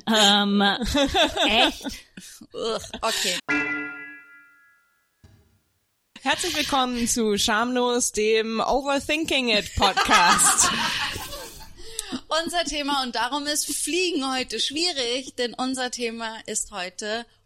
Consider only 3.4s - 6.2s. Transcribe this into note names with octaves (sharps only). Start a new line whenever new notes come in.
F6 G#6 B6 D7 E7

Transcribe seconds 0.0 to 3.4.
Ähm, echt? Okay.